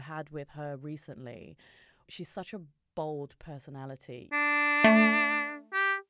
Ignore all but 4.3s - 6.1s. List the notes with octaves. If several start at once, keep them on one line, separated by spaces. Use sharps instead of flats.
D4
A3
G4